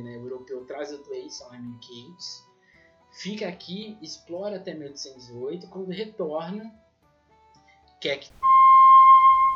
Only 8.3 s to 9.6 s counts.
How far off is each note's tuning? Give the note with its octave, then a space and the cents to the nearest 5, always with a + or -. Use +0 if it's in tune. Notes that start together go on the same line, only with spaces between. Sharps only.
C6 +25